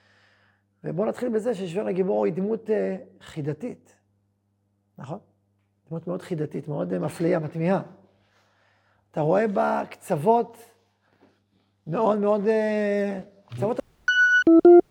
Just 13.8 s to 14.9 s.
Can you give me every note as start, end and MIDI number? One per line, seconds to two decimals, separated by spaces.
14.08 14.42 90
14.47 14.59 64
14.65 14.79 65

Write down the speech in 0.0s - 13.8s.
ובואו נתחיל בזה שששון הגיבור היא דמות אה, חידתית, נכון? דמות מאוד חידתית, מאוד אה, מפליאה, מטמיעה. אתה רואה בה קצוות מאוד מאוד, קצוות